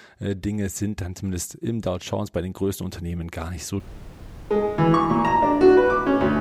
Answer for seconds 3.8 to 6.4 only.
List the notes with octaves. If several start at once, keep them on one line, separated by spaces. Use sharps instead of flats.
G#3
E3
C#6
A#2
A#5
D4
F#4
B4
D6
C#4
D2